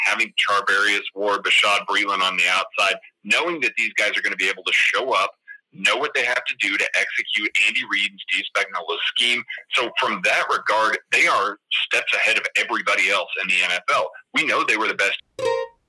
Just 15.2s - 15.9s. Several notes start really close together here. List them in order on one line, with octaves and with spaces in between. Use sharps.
C#5 C5 A#4